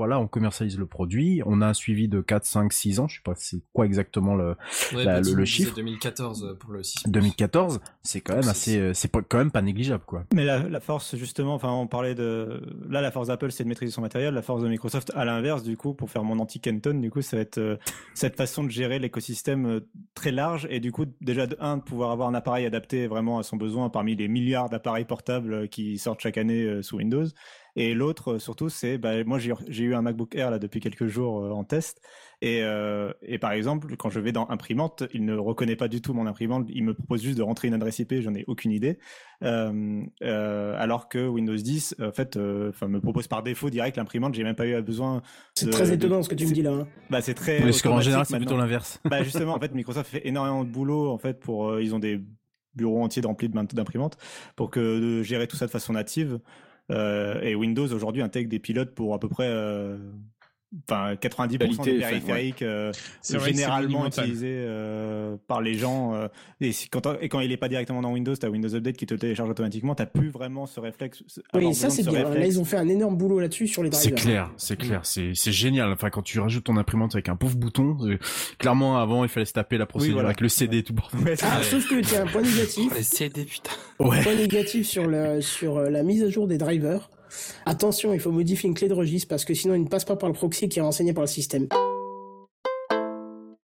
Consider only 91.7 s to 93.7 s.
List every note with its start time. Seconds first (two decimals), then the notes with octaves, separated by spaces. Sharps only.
91.71 G3 G#4 B4
92.65 C5
92.90 A3 E4 C5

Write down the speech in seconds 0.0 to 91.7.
Voilà, on commercialise le produit. On a un suivi de 4, 5, 6 ans. Je sais pas c'est quoi exactement le, Ouais, la- bah, le, chiffre. disais 2014 pour le 6. 2014, c'est quand même assez, euh, c'est pas, quand même pas négligeable, quoi. Mais la, la force, justement, enfin, on parlait de, là, la force d'Apple, c'est de maîtriser son matériel. La force de Microsoft, à l'inverse, du coup, pour faire mon anti-Kenton, du coup, ça va être euh, cette façon de gérer l'écosystème euh, très large et du coup, déjà de un, de pouvoir avoir un appareil adapté vraiment à son besoin parmi les milliards d'appareils portables euh, qui sortent chaque année euh, sous Windows. Et l'autre, euh, surtout, c'est, bah, moi, j'ai j'ai eu un MacBook Air là depuis quelques jours euh, en test. Et, euh, et par exemple, quand je vais dans imprimante, il ne reconnaît pas du tout mon imprimante. Il me propose juste de rentrer une adresse IP. J'en ai aucune idée. Euh, euh, alors que Windows 10, en fait, euh, enfin, me propose par défaut direct l'imprimante. J'ai même pas eu besoin. C'est très de- étonnant ce que tu me dis là. hein. Bah, c'est très. Parce qu'en général, c'est plutôt l'inverse. Bah justement, en fait, Microsoft fait énormément de boulot en fait pour euh, ils ont des bureaux entiers remplis d'imprimantes pour que de gérer tout ça de façon native. Euh, et Windows aujourd'hui intègre des pilotes pour à peu près euh, enfin 90% Qualité, des périphériques euh, C'est c'est généralement utilisés euh, par les gens euh, et, si, quand, et quand il est pas directement dans Windows, t'as Windows Update qui te le télécharge automatiquement, t'as plus vraiment ce réflexe. Oui, ça c'est ce bien. Là, ils ont fait un énorme boulot là-dessus sur les C'est drivers. clair, c'est clair, c'est c'est génial. Enfin, quand tu rajoutes ton imprimante avec un pauvre bouton, clairement avant il fallait se taper la procédure voilà. avec le CD tout bordel. Ouais, c'est- Ah, sauf que tiens, un point négatif. Oh, les CD, putain. Ouais. Point négatif sur la, sur euh, la mise à jour des drivers. Attention, il faut modifier une clé de registre parce que sinon il ne passe pas par le proxy qui est renseigné par le système.